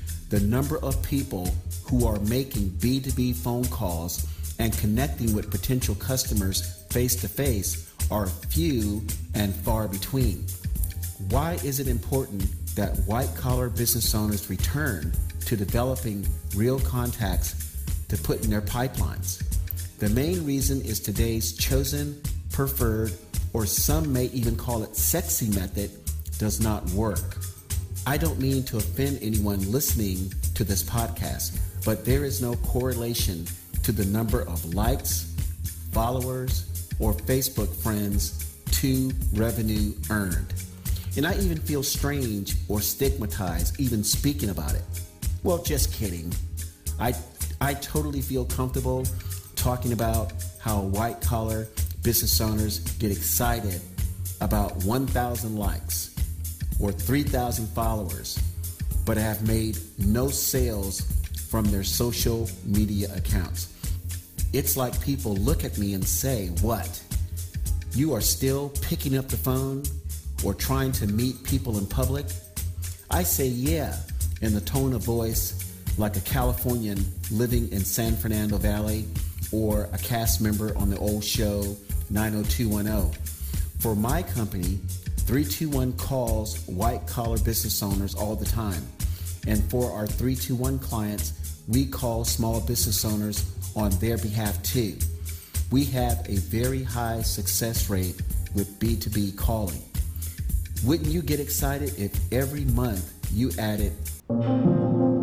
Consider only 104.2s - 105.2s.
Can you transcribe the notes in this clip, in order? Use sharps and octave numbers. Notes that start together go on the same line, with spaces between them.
A#2
C4
F3
C4
C4